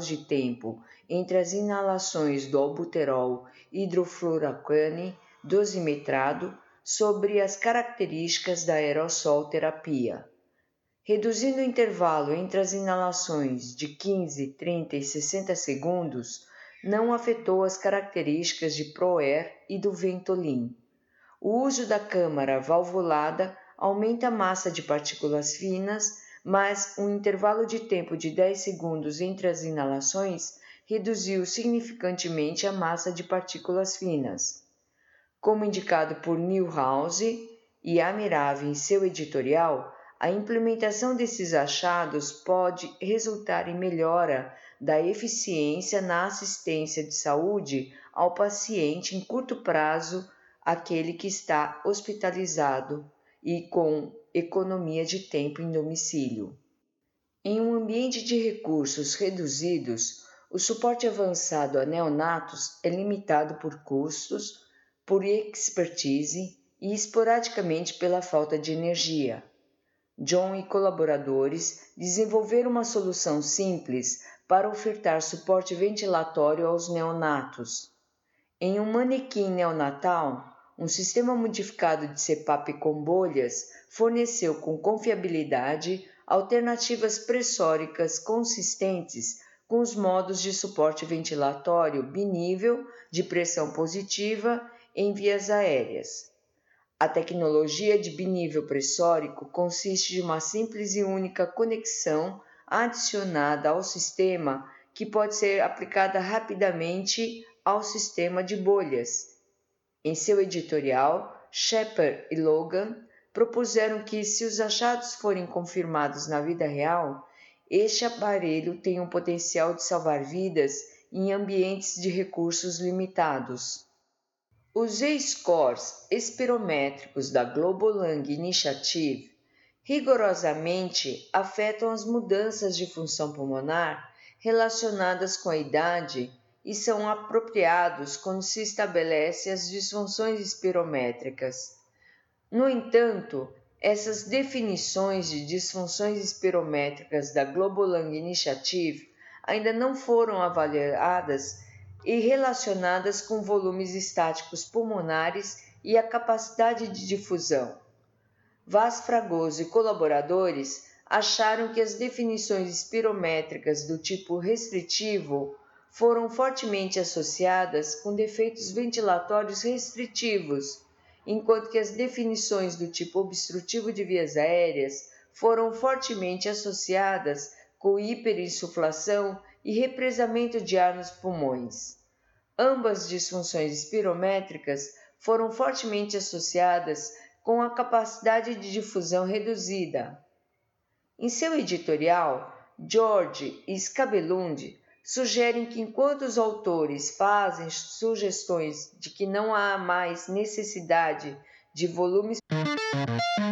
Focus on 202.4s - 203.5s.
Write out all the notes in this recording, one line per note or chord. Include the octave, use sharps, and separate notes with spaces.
D#3
D4
A4
C#3
A#2
F5
G#3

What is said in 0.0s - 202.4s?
de tempo entre as inalações do albuterol hidrofluoracane dosimetrado sobre as características da aerossol terapia. Reduzindo o intervalo entre as inalações de 15, 30 e 60 segundos, não afetou as características de ProAir e do Ventolin. O uso da câmara valvulada aumenta a massa de partículas finas, mas um intervalo de tempo de 10 segundos entre as inalações reduziu significantemente a massa de partículas finas. Como indicado por Newhouse e Amirave em seu editorial, a implementação desses achados pode resultar em melhora da eficiência na assistência de saúde ao paciente em curto prazo, aquele que está hospitalizado e com economia de tempo em domicílio. Em um ambiente de recursos reduzidos, o suporte avançado a neonatos é limitado por custos, por expertise e esporadicamente pela falta de energia. John e colaboradores desenvolveram uma solução simples para ofertar suporte ventilatório aos neonatos. Em um manequim neonatal, um sistema modificado de CPAP com bolhas forneceu com confiabilidade alternativas pressóricas consistentes com os modos de suporte ventilatório binível de pressão positiva em vias aéreas. A tecnologia de binível pressórico consiste de uma simples e única conexão adicionada ao sistema que pode ser aplicada rapidamente ao sistema de bolhas. Em seu editorial, Shepard e Logan propuseram que, se os achados forem confirmados na vida real, este aparelho tem um potencial de salvar vidas em ambientes de recursos limitados. Os Z-scores espirométricos da Global Lung Initiative rigorosamente afetam as mudanças de função pulmonar relacionadas com a idade e são apropriados quando se estabelece as disfunções espirométricas. No entanto, essas definições de disfunções espirométricas da Global Lung Initiative ainda não foram avaliadas e relacionadas com volumes estáticos pulmonares e a capacidade de difusão. Vaz Fragoso e colaboradores acharam que as definições espirométricas do tipo restritivo foram fortemente associadas com defeitos ventilatórios restritivos, enquanto que as definições do tipo obstrutivo de vias aéreas foram fortemente associadas com hiperinsuflação e represamento de ar nos pulmões. Ambas disfunções espirométricas foram fortemente associadas com a capacidade de difusão reduzida. Em seu editorial, George e Scabelund sugerem que enquanto os autores fazem sugestões de que não há mais necessidade de volumes